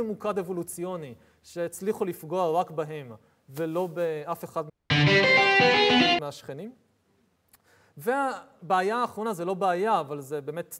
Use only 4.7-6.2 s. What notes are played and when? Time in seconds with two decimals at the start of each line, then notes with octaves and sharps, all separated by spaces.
4.91 D3
5.07 G3
5.24 C5
5.37 G4
5.61 B3
5.75 G#4
5.90 B3
6.01 F4